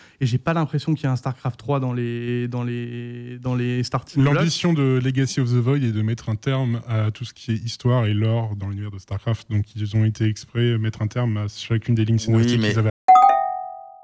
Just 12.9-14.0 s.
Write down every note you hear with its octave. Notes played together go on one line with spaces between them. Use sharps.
F#5
D#6
G5
E5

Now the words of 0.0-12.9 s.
et j'ai pas l'impression qu'il y a un StarCraft 3 dans les dans les dans les starting. L'ambition de Legacy of the Void est de mettre un terme à tout ce qui est histoire et lore dans l'univers de StarCraft. Donc ils ont été exprès mettre un terme à chacune des lignes scénaristiques qu'ils avaient